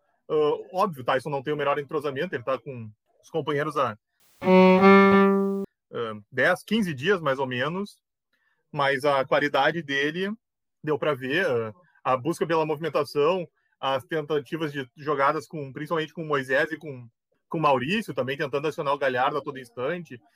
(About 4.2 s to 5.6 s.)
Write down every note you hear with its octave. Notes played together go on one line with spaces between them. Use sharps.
F#3
G3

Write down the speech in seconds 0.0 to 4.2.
uh, óbvio, o Tyson não tem o melhor entrosamento, ele está com os companheiros há